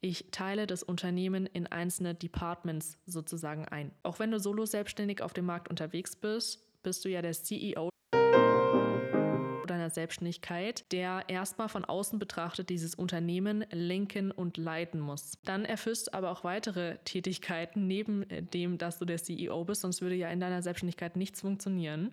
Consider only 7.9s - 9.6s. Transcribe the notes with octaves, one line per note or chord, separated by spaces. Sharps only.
C2 A#4
A#2 G3 C4 D#4 C5
C2
A#2 G3 C4 D#4
C3
D#3 G#3 C4 D#4
C3